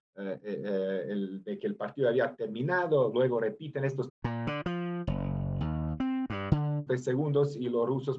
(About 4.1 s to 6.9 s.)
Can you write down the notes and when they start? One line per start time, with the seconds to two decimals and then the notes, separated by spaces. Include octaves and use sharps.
4.24 A#2
4.47 D3
4.66 F3
5.07 F#1
5.61 D#2
6.00 C4
6.30 G2
6.52 D3